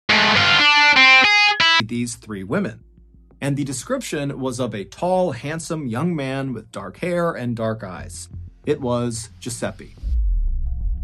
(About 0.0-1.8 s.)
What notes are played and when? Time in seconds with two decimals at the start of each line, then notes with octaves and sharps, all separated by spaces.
0.10 G#2 A3
0.36 G2 F4
0.59 D4
0.97 C4
1.25 G#4
1.61 E4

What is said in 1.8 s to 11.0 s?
these three women. And the description was of a tall, handsome young man with dark hair and dark eyes. It was Giuseppe.